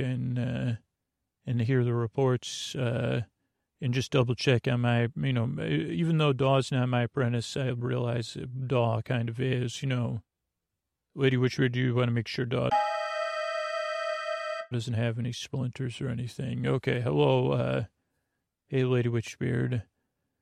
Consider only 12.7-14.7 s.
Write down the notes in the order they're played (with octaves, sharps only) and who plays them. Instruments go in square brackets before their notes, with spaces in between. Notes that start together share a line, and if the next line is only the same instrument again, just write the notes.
[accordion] D#5 E5 G6 [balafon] G#5